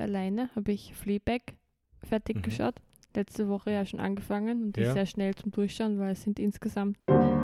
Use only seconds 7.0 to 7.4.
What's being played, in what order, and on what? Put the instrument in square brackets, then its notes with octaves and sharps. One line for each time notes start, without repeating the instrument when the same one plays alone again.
[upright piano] D#2 D3 G3 C5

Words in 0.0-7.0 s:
alleine, habe ich Fleabag fertig Mhm. geschaut. Letzte Woche ja schon angefangen und Ja. ist sehr schnell zum Durchschauen, weil es sind insgesamt